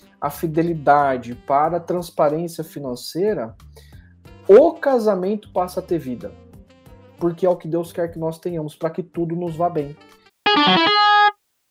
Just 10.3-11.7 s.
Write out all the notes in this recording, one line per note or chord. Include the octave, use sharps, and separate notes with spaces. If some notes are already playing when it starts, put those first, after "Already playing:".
G#4
D4
F#3
E4
G#4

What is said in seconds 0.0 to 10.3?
a fidelidade, para a transparência financeira, o casamento passa a ter vida. Porque é o que Deus quer que nós tenhamos, para que tudo nos vá bem.